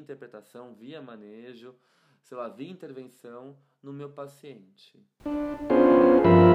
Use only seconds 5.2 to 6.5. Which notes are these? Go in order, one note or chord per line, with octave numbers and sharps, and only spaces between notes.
D4
B3 C#4 D4 F4 G#4 C5
G2 F3 F4 A#4 E5 B5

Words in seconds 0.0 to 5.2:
interpretação, via manejo, sei lá, via intervenção no meu paciente.